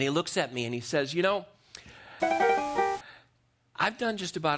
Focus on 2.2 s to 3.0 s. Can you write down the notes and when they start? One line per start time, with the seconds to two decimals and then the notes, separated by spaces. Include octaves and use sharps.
2.22 E4 F#5
2.31 G5
2.40 G4 A#4 F#5
2.49 G5
2.57 D4 G#5
2.75 G4 A#4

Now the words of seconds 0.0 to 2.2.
he looks at me and he says, You know,